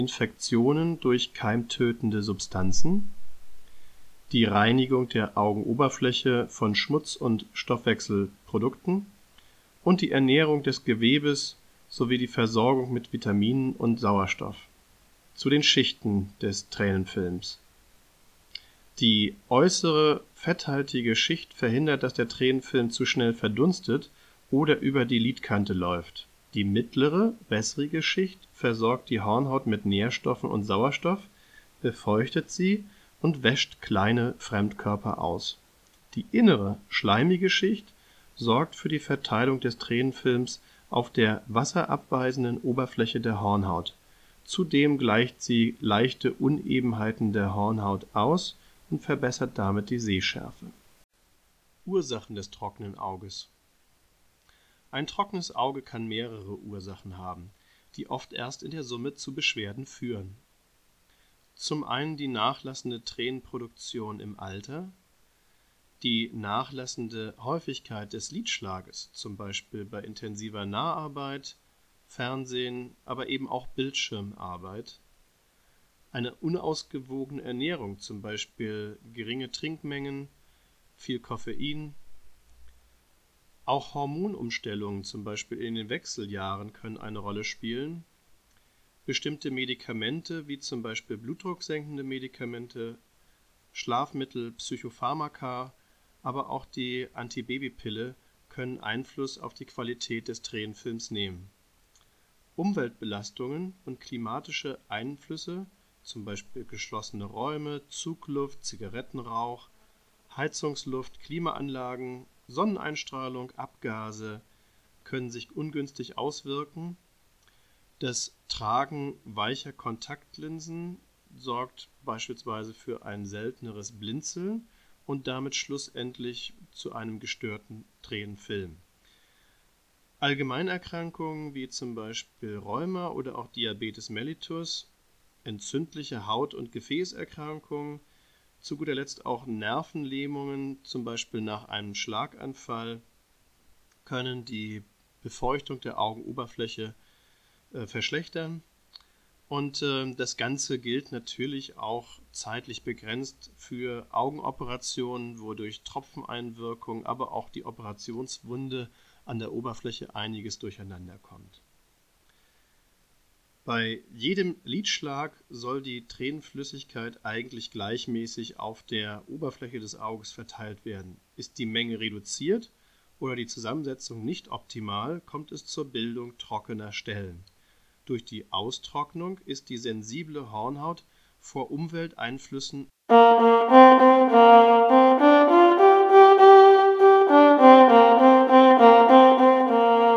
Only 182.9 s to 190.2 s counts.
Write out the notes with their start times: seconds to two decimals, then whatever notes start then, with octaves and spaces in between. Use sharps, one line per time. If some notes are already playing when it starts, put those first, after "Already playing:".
183.10 A#3
183.40 A#3
183.71 C4
184.00 C4
184.30 A#3
184.90 C4
185.20 D4
185.50 F4
185.80 G4
186.11 G4
186.40 G4
187.00 G4
187.30 D4
187.60 C4
187.91 A#3
188.20 C4
188.50 C4
188.80 A#3
189.11 C4
189.40 C4
189.69 A#3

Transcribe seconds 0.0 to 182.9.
Infektionen durch keimtötende Substanzen, die Reinigung der Augenoberfläche von Schmutz und Stoffwechselprodukten und die Ernährung des Gewebes sowie die Versorgung mit Vitaminen und Sauerstoff. Zu den Schichten des Tränenfilms die äußere fetthaltige Schicht verhindert, dass der Tränenfilm zu schnell verdunstet oder über die Lidkante läuft. Die mittlere, wässrige Schicht versorgt die Hornhaut mit Nährstoffen und Sauerstoff, befeuchtet sie und wäscht kleine Fremdkörper aus. Die innere, schleimige Schicht sorgt für die Verteilung des Tränenfilms auf der wasserabweisenden Oberfläche der Hornhaut. Zudem gleicht sie leichte Unebenheiten der Hornhaut aus und verbessert damit die Sehschärfe. Ursachen des trockenen Auges Ein trockenes Auge kann mehrere Ursachen haben, die oft erst in der Summe zu Beschwerden führen. Zum einen die nachlassende Tränenproduktion im Alter, die nachlassende Häufigkeit des Lidschlages, zum Beispiel bei intensiver Naharbeit, Fernsehen, aber eben auch Bildschirmarbeit, eine unausgewogene Ernährung, zum Beispiel geringe Trinkmengen, viel Koffein. Auch Hormonumstellungen, zum Beispiel in den Wechseljahren, können eine Rolle spielen. Bestimmte Medikamente, wie zum Beispiel blutdrucksenkende Medikamente, Schlafmittel, Psychopharmaka, aber auch die Antibabypille können Einfluss auf die Qualität des Tränenfilms nehmen. Umweltbelastungen und klimatische Einflüsse zum Beispiel geschlossene Räume, Zugluft, Zigarettenrauch, Heizungsluft, Klimaanlagen, Sonneneinstrahlung, Abgase können sich ungünstig auswirken. Das Tragen weicher Kontaktlinsen sorgt beispielsweise für ein selteneres Blinzeln und damit schlussendlich zu einem gestörten Tränenfilm. Allgemeinerkrankungen wie zum Beispiel Rheuma oder auch Diabetes mellitus entzündliche Haut- und Gefäßerkrankungen, zu guter Letzt auch Nervenlähmungen, zum Beispiel nach einem Schlaganfall, können die Befeuchtung der Augenoberfläche äh, verschlechtern. Und äh, das Ganze gilt natürlich auch zeitlich begrenzt für Augenoperationen, wo durch Tropfeneinwirkung, aber auch die Operationswunde an der Oberfläche einiges durcheinander kommt. Bei jedem Lidschlag soll die Tränenflüssigkeit eigentlich gleichmäßig auf der Oberfläche des Auges verteilt werden. Ist die Menge reduziert oder die Zusammensetzung nicht optimal, kommt es zur Bildung trockener Stellen. Durch die Austrocknung ist die sensible Hornhaut vor Umwelteinflüssen